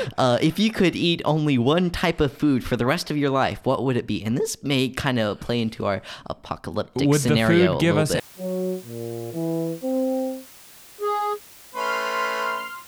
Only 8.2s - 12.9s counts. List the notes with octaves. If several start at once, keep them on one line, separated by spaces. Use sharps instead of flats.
F#3
A#2
E3
C4
G#4
A3 C#4 B4 C6 F6